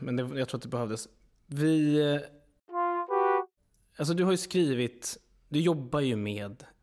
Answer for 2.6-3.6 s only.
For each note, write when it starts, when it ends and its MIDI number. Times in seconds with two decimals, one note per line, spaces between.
2.71 3.01 65
3.10 3.40 66
3.10 3.40 67
3.10 3.40 71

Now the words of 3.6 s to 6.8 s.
alltså du har ju skrivit, du jobbar ju med